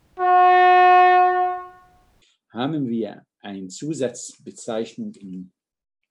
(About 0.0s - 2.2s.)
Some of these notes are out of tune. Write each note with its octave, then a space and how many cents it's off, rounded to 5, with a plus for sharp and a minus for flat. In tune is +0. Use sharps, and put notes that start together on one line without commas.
F#4 -30